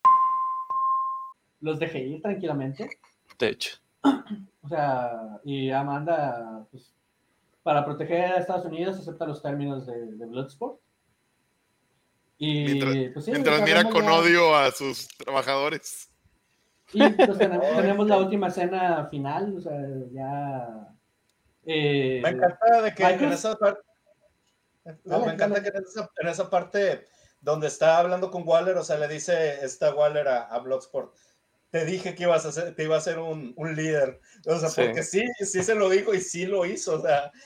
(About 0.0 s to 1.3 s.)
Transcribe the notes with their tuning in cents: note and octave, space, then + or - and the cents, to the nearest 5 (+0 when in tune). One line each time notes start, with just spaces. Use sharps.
C6 -5
C6 +20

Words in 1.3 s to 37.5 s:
los deje ir tranquilamente. De hecho. O sea, y Amanda, pues, para proteger a Estados Unidos, acepta los términos de, de Bloodsport. Y Mientras- pues sí, Mientras mira con ya- odio a sus trabajadores. Y pues tenemos, tenemos la última escena final, o sea, ya. eh, Me encanta de que Michael- en esa parte. No, Dale, me encanta dale. que en esa, en esa parte donde está hablando con Waller, o sea, le dice esta Waller a, a Bloodsport. Te dije que ibas a ser, te iba a ser un, un líder. O sea, Sí. porque sí, sí se lo dijo y sí lo hizo. O sea,